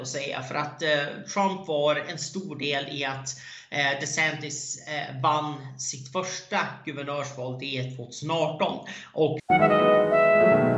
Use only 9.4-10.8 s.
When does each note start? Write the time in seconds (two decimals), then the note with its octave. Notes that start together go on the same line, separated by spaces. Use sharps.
9.49 D#3 F#3 F#5
9.59 E3 G#3 E5
9.69 D#5
9.80 G#3 B3
10.11 E5
10.33 G#3
10.40 F#3 A3
10.51 B2 D#3
10.62 B2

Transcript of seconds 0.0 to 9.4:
säga för att eh, Trump var en stor del i att eh, DeSantis eh, vann sitt första guvernörsval det 2018 och